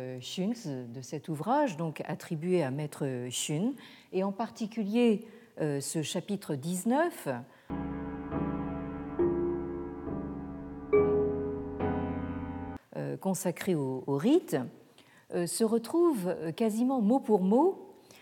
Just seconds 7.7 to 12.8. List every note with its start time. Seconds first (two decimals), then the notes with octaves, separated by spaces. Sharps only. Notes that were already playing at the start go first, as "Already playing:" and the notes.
Already playing: D2 C#3 E3 G3
8.32 D2 C#3 E3 G3
9.19 D2 C#3 E3 G3 F4
10.07 D2 C#3 E3 G3
10.93 F2 C#3 E3 G#3 B3 G#4
11.80 F2 C#3 E3 G#3 B3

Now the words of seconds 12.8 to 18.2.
consacré au, rite, se retrouve quasiment mot pour mot